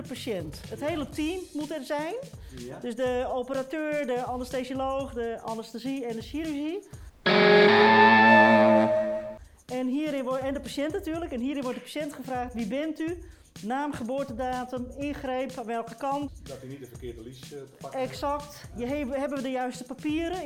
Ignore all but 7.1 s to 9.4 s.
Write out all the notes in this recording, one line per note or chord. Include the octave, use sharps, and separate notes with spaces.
F#3 G#3 G#4
A2 A5
D#5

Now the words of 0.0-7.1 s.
patiënt. Het hele team moet er zijn. Ja. Dus de operateur, de anesthesioloog, de anesthesie en de chirurgie.